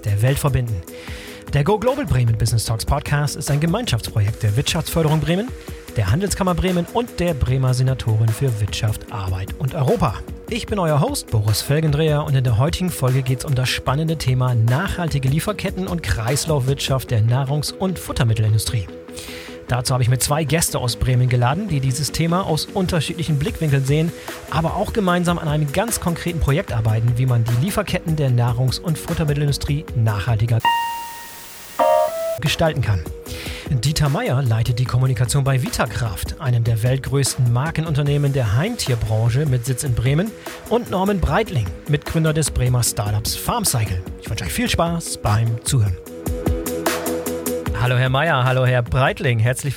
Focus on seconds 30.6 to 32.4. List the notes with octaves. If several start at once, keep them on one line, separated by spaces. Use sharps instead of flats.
A#5
C#5 D#5 F5 A#5 D6
E5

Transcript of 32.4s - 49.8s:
gestalten kann. Dieter Meyer leitet die Kommunikation bei Vitakraft, einem der weltgrößten Markenunternehmen der Heimtierbranche mit Sitz in Bremen, und Norman Breitling, Mitgründer des Bremer Startups FarmCycle. Ich wünsche euch viel Spaß beim Zuhören. Hallo Herr Mayer, hallo Herr Breitling, herzlich